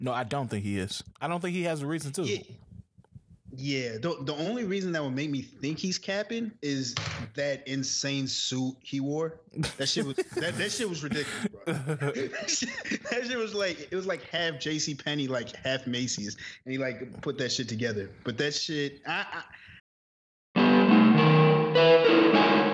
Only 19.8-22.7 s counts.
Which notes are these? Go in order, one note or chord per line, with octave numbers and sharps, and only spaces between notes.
G3 B3 G4
A3 D#4
D#3 F#3 A#4
B4 E5
E4 A4 A#4
G#3 D#4 A#4 C#5 G#5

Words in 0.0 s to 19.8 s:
No, I don't think he is. I don't think he has a reason to. Yeah. Yeah. The, the only reason that would make me think he's capping is that insane suit he wore. That shit was that, that shit was ridiculous, bro. that, shit, that shit was like it was like half JC Penney, like half Macy's, and he like put that shit together. But that shit, I